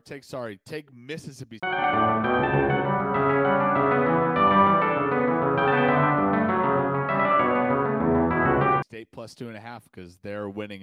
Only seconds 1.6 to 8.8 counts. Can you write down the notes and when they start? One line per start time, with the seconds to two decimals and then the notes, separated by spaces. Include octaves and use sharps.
1.63 F#3 F#5
1.73 G5
1.79 D4
1.84 F#5
1.93 A2 D5
2.09 A3
2.24 B2 G5
2.34 G5
2.39 C#2 A5
2.53 C#2 G5
2.70 F#3 F#5
2.85 G3
3.00 C#3
3.14 C#3 E5
3.29 C#4
3.45 G3 F#5
3.60 D4
3.75 C#3 E5
3.91 B3
4.06 E3
4.21 B3
4.36 G2 D5
4.51 G3 D5
4.66 E3 D5
4.82 D4 A4
4.96 C#3
5.12 B3
5.28 E3
5.42 C#3
5.58 C#3 G5
5.68 A5
5.72 B3
5.77 G5
5.88 D3 E5
6.03 D4
6.18 G2
6.33 A3
6.49 F#3
6.63 C#3
6.79 C#3
6.94 C#4
7.09 G3 E5
7.20 E5
7.25 D4 D5
7.39 B2 C#5
7.55 B3
7.70 C#3
7.85 A3
8.00 E2
8.15 E3
8.31 B2 E4
8.45 C#2 F#4
8.61 G4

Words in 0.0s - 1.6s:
take sorry, take Mississippi